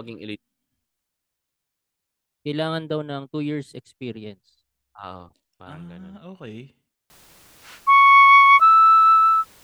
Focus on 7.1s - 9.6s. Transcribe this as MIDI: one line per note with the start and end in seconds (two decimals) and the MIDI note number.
7.87 8.59 85
8.61 9.40 88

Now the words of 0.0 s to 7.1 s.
maging elite. Kailangan daw ng two years experience Ah, parang ganun. Ah, okay.